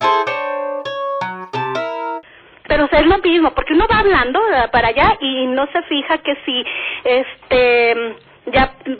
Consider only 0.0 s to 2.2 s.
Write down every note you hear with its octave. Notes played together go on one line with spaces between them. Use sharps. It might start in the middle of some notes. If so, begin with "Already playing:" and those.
E4 G#4 A4 C5
D4 C5 C#5 G5
C#5
F#3
C3 G4 A5
E4 A#4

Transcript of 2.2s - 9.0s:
pero es lo mismo, porque uno va hablando para allá y no se fija que si este ya